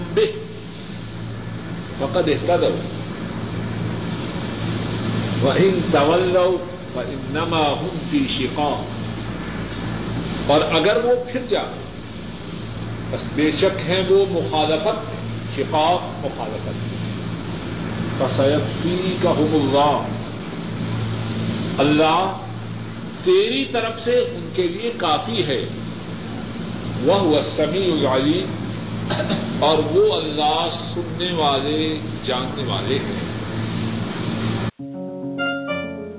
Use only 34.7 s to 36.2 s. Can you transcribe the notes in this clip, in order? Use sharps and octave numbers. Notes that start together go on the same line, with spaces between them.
C#3
F#3
F#3
C#3
C#4 F5
C#4
F2 D5
A3
G#3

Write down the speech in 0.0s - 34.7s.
بے فقد احتدوا وَإِن تَوَلَّوْا فَإِنَّمَا هُمْ فِي اور اگر وہ پھر جائیں، بس بے شک ہیں وہ مخالفت، شقاق مخالفت۔ فَسَيَكْفِيكَهُمُ اللَّهُ۔ اللہ تیری طرف سے ان کے لیے کافی ہے۔ وہ السمیع العلیم اور وہ اللہ سننے والے، جاننے والے ہیں۔